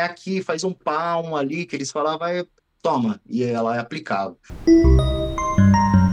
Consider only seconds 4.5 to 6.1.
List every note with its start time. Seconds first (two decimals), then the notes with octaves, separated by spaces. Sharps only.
4.67 E4
4.84 C2
4.99 D#5
5.38 C6
5.58 G2
5.74 A#5
5.94 F#2